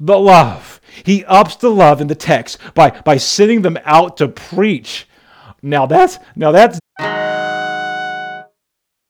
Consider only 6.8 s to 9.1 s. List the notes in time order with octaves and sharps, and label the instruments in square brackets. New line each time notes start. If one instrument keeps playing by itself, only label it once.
[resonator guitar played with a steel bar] D#3 F#3 G#3 [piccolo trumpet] F#5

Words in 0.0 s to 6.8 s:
the love. He ups the love in the text by by sending them out to preach. Now that's now that's